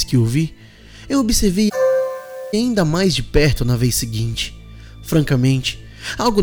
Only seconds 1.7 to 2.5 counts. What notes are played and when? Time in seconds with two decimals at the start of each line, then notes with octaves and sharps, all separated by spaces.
1.71 C5 D5 F#5